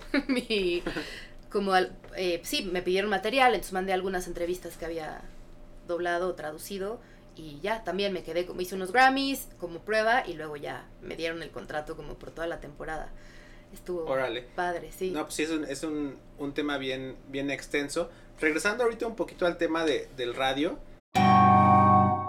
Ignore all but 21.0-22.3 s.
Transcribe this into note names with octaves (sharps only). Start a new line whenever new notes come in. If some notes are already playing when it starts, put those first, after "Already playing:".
G2 B2 D#4 F#5 G5 C#6